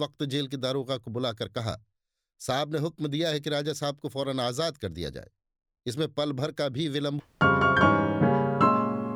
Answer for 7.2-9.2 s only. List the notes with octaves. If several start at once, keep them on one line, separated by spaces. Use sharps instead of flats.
F2 C#3 G3 C4 C#6 F6
C#6 F6
G6
G#2 E3 G3 C#4 C#6 F6
C#3 G3 A#3 C#4
A#2 G#3 C#4 C6 E6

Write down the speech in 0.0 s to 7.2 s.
वक्त जेल के दारोगा को बुलाकर कहा साहब ने हुक्म दिया है कि राजा साहब को फ़ौरन आज़ाद कर दिया जाए। इसमें पल भर का भी विलंब